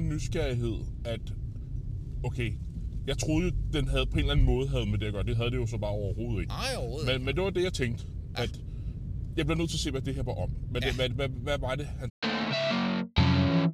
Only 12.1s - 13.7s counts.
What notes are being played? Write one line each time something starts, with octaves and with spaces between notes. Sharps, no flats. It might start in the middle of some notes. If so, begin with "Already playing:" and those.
D#2 A3
C#2 E5
F#2 A#3
F2 C3 F3 F#3 C#4
E3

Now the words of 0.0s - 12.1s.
en nysgerrighed, at okay, jeg troede jo, den havde på en eller anden måde havde med det at gøre. Det havde det jo så bare overhovedet ikke. Nej, overhovedet Men, men det var det, jeg tænkte, at jeg bliver nødt til at se, hvad det her var om. Men Ja. det, hvad, hvad, hvad var det, han